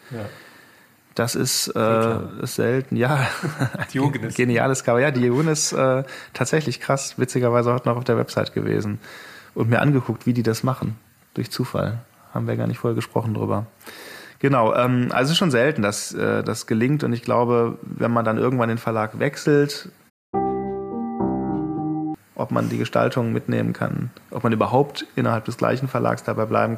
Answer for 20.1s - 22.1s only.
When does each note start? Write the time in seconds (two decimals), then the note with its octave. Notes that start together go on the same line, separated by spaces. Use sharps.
20.33 C2 G4
20.63 G3
20.91 A#3
21.20 C2
21.48 D#3
21.77 D#3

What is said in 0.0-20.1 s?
Ja. Das ist, äh, ist selten. Ja, Diogenes. geniales Cover. Ja, Diogenes äh, tatsächlich krass. Witzigerweise heute noch auf der Website gewesen und mir angeguckt, wie die das machen. Durch Zufall. Haben wir gar nicht vorher gesprochen drüber. Genau, ähm, also schon selten, dass äh, das gelingt und ich glaube, wenn man dann irgendwann den Verlag wechselt,